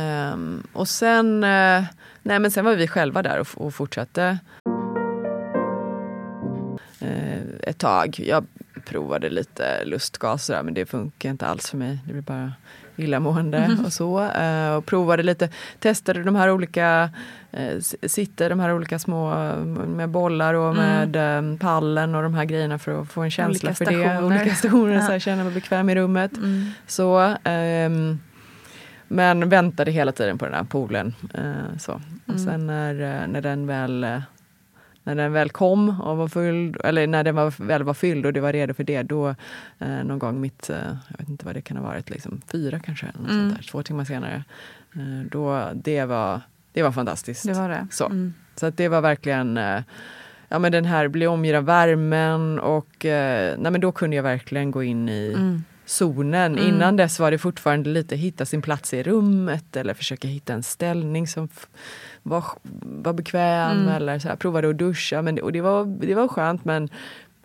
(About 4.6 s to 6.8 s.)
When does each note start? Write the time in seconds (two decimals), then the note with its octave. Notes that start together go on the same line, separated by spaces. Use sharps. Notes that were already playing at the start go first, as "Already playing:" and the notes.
4.66 A#2 G3 A#3
4.96 A#4
5.24 D5
5.54 A#2 G3 A#3 C5
6.42 C3 G3 A#3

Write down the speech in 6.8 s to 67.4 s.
eh, ett tag. Jag provade lite lustgas sådär, men det funkar inte alls för mig. Det blir bara illamående Mm. och så. Eh, och provade lite, testade de här olika sitter, de här olika små eh, med bollar och med eh, pallen och de här grejerna för att få en känsla Mm. Olika för det. Olika stationer, Ja. så här, känna mig bekväm i rummet. Mm. Så, ehm, men väntade hela tiden på den här poolen. Eh, så. Och Mm. sen när, eh, när den väl eh, när den väl kom och var fylld, eller när den var, väl var fylld och det var redo för det, då eh, någon gång mitt, eh, jag vet inte vad det kan ha varit, liksom fyra kanske, eller något Mm. sånt där, två timmar senare. Eh, då, det, var, det var fantastiskt. Det var det. Så. Mm. Så att det var verkligen eh, Ja men den här bli omgiven av värmen och eh, nej men då kunde jag verkligen gå in i Mm. zonen. Mm. Innan dess var det fortfarande lite hitta sin plats i rummet eller försöka hitta en ställning som var, var bekväm Mm. eller så här, provade att duscha. Men, det- och det var, det var skönt men